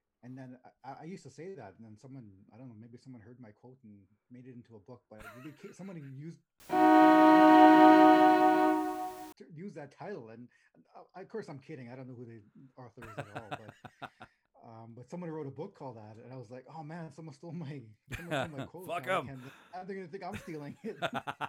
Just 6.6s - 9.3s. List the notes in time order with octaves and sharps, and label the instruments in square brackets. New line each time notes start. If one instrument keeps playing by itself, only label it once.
[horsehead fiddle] D#4 F#4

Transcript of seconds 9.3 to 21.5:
used that title. And uh, of course, I'm kidding. I don't know who the author is at all, but um, but someone wrote a book called that, and I was like, oh man, someone stole my, someone stole my quote. Fuck Now I 'em. can't- Now they're gonna think I'm stealing it.